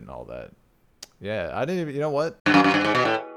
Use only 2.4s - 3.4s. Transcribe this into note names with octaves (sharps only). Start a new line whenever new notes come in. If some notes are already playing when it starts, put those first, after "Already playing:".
G2
F#2
F#2
G2
G#2
B2
A2